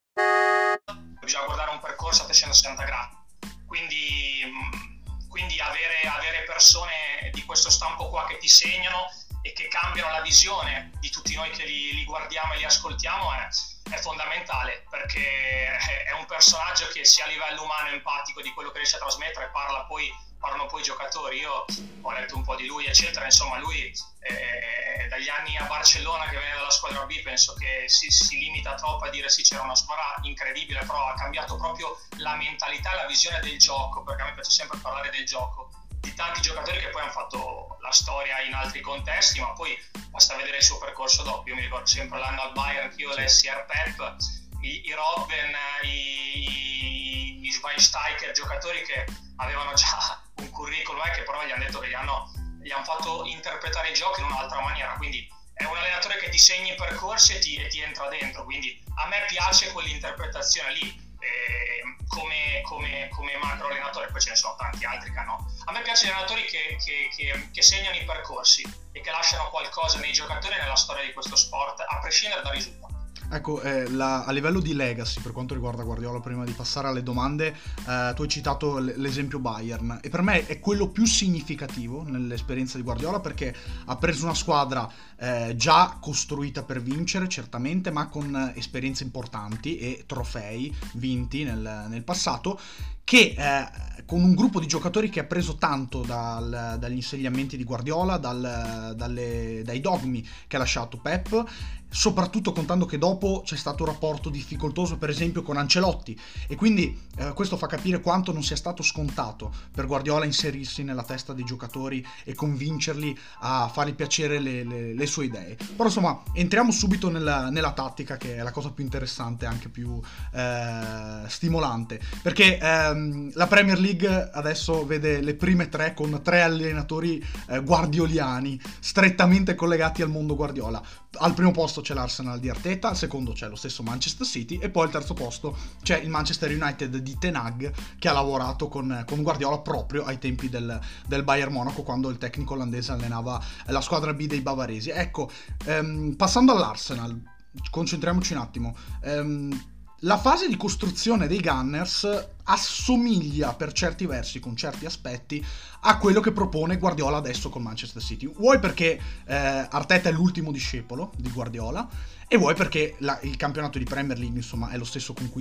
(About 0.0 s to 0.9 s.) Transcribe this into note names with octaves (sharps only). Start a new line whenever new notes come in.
F#4 G#4 D#5